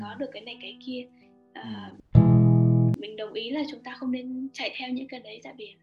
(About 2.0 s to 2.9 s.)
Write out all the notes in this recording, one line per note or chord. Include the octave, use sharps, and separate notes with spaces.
B2 E3 G#3